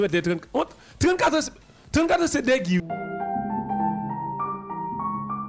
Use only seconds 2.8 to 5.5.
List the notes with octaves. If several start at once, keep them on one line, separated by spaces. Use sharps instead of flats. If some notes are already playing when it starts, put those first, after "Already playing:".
Already playing: E3
G3 F5
G3
G5
C#2
A5
C#2
G5
E3 A5
C#3
A#5
G3
D6
G3
E3 A#5
C#2
C#6
C#3
D6